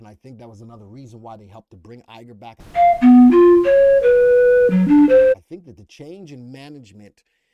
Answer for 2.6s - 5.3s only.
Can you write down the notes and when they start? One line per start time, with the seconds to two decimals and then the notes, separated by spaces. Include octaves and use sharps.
2.75 F5
3.01 B3
3.31 F4
3.64 C#5
4.03 B4
4.70 F#3
4.88 D4
5.09 C5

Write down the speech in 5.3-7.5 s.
I think that the change in management